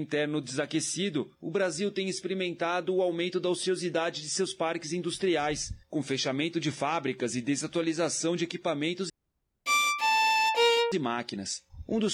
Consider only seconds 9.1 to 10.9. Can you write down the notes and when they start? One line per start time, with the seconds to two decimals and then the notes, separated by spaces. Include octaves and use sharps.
9.68 D6
10.00 A5
10.56 A#4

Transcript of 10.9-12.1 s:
e máquinas. Um dos